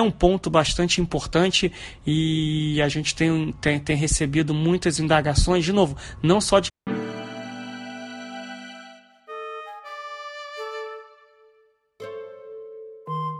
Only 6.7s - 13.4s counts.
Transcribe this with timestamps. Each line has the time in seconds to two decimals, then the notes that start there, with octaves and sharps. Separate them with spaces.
6.87 A#2 D3 D#3 G3 B3 E5 G5 F#6
9.28 A4 D#5
9.66 G#5
9.85 D5 D6
10.58 A4
12.00 A4 C5 C#5
13.07 D#3 C6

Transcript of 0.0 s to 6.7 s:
um ponto bastante importante e a gente tem, tem, tem recebido muitas muitas indagações, de novo, não só de